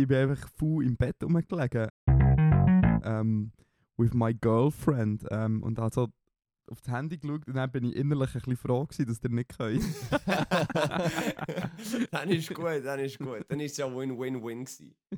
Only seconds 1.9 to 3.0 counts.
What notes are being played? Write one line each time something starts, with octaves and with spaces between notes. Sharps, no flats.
C2
C2
D#3
F#1
F#3
A1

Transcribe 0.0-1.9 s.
Ich bin einfach faul im Bett rumgelegen.